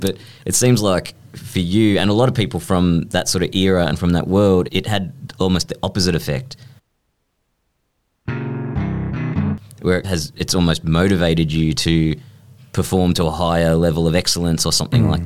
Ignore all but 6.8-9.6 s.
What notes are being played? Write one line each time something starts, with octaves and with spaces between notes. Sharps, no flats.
A#2 C#3
C2 G2 C3 E3
B2 D#3
F#2 D3 G#3